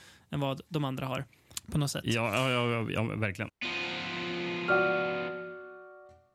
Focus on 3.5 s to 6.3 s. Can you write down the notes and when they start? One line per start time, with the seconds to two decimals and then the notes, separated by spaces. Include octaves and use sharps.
3.62 F3 B3
4.68 F#4 D5 F#5 F6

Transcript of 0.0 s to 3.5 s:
än vad de andra har. På något sätt. Ja, ja, ja, ja, verkligen.